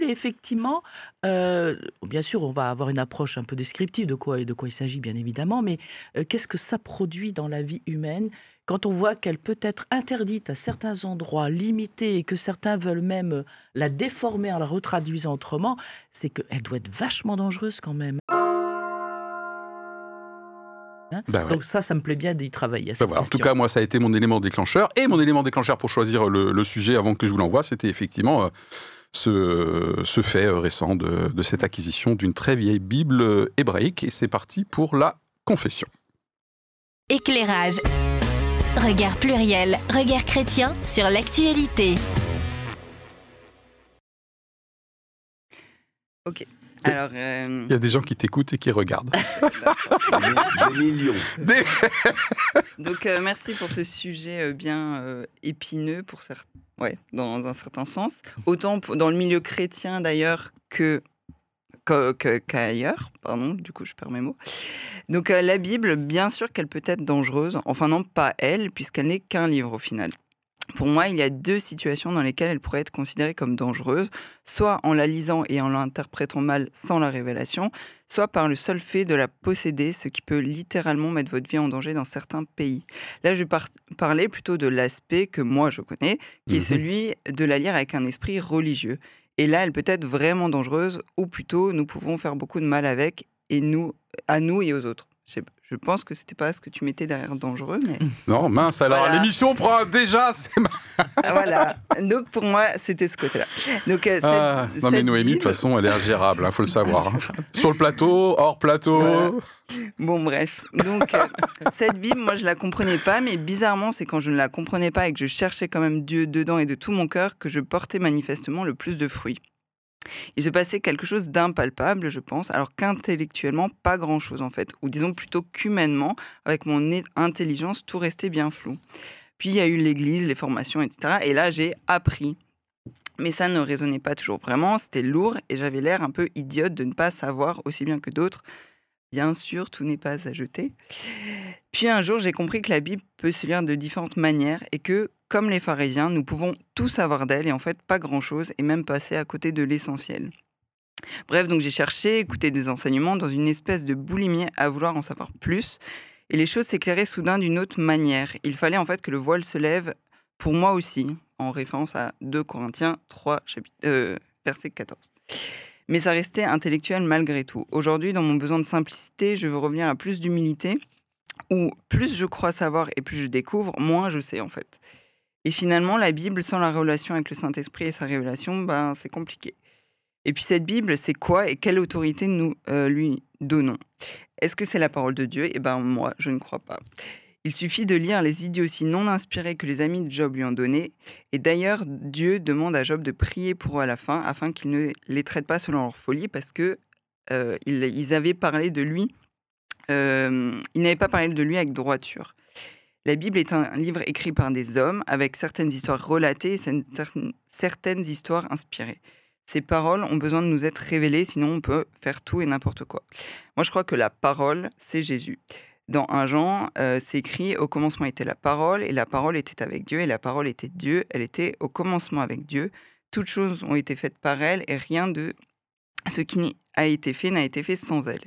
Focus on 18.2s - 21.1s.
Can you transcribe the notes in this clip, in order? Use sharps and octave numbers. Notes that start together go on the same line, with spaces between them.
G#3 F4 E6